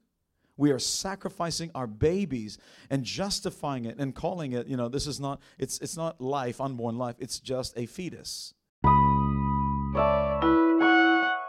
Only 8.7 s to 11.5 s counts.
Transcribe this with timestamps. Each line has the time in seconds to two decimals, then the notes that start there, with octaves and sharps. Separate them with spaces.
8.84 C#2 B5 D#6
9.95 C#5 D5 E5 A5
10.42 E4 B4 G#5
10.80 F#5 G#5 C#6